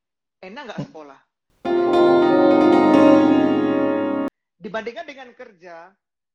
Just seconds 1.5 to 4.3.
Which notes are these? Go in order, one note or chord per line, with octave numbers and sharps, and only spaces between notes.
C3 F4
D#3
F4
C3
D#4
F#3
G#3 D#4
F4
C4 D#4
G#3 C#4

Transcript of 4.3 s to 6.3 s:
Dibandingkan dengan kerja,